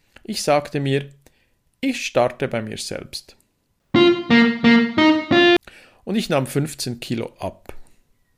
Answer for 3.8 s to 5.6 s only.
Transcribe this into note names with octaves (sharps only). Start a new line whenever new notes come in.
F4
A#3
A#3
D#4
F4